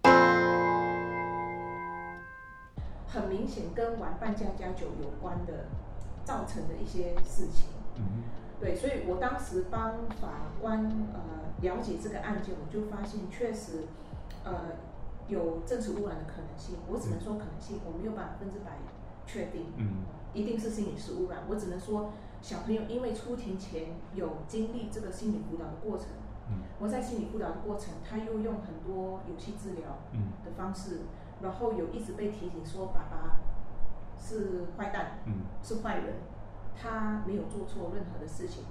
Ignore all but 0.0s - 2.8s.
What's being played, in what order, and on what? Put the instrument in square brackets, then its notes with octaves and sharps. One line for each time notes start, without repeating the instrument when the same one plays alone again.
[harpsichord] F2 [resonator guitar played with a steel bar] A#2 C4 [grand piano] C5 [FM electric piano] G#5 B5 C7